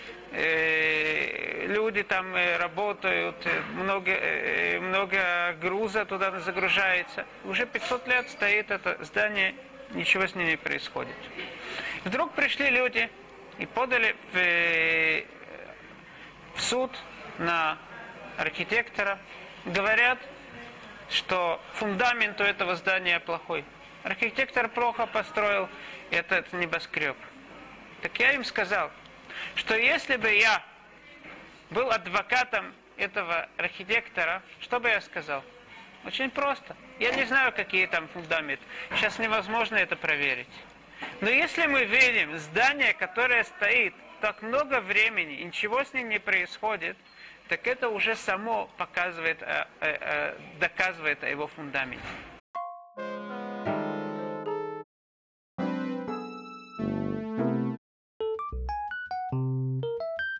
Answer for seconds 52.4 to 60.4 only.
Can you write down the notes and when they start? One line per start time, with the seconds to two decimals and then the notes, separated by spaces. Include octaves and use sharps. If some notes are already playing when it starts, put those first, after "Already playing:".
52.55 F5 C6 C#6
52.97 C#3 F3 G#3 C5
53.29 B3 F6
53.65 D#3 G3 A4 A#4 E5
54.16 C5 E6
54.46 G#4 A4 A#5
55.58 F#3 G#3 C4 D4 B4
56.08 B3 G#4 A4 E6
56.78 G1 A3
57.38 C3 B3 E4 A#4
58.21 A4
58.39 D6
58.53 B1
58.69 G#5
58.91 F#6
59.11 F#5
59.32 C3
59.83 A#4
60.00 E5
60.19 G6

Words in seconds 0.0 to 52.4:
люди там э, работают, э, много, э, много груза туда загружается. Уже 500 лет стоит это здание, ничего с ним не происходит. Вдруг пришли люди и подали в, э, в суд на архитектора. Говорят, что фундамент у этого здания плохой. Архитектор плохо построил этот небоскреб. Так я им сказал, что если бы я был адвокатом этого архитектора, что бы я сказал? Очень просто. Я не знаю, какие там фундаменты. Сейчас невозможно это проверить. Но если мы видим здание, которое стоит так много времени, и ничего с ним не происходит, так это уже само показывает, э, э, э, доказывает о его фундаменте.